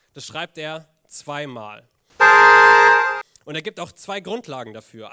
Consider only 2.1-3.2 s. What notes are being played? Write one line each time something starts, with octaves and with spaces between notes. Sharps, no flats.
G#4 A#4 C5 A5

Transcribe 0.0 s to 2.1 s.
Das schreibt er zweimal.